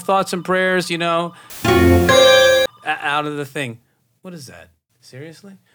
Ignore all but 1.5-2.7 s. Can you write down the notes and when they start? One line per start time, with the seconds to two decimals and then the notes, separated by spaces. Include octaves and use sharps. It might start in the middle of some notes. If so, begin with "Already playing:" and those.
1.65 F2 F4 F#4
2.09 C5 G5 D6 G#6